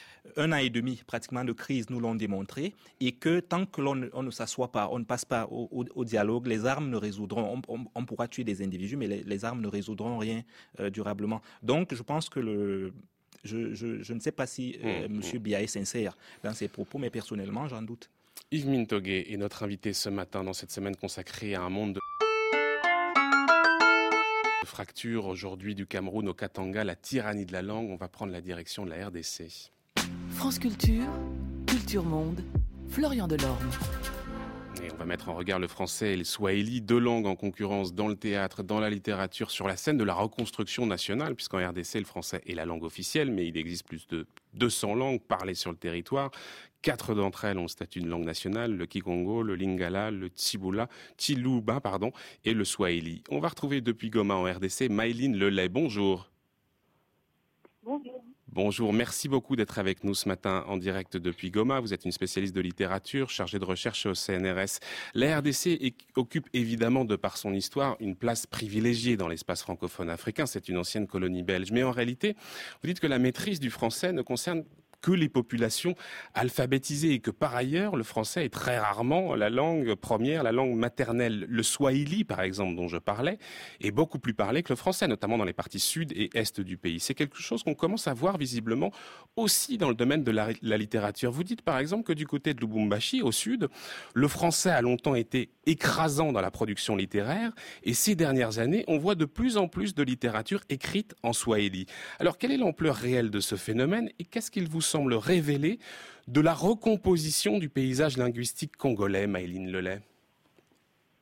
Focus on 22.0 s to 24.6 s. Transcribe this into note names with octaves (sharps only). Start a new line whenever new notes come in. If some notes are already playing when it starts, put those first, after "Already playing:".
Already playing: D6
A4
D4
F4
C#4 E6
F6
E4 F6
G6
A4 F6
A4
A4